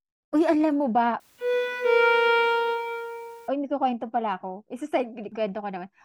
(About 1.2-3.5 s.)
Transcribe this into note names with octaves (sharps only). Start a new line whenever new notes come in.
B4
A#4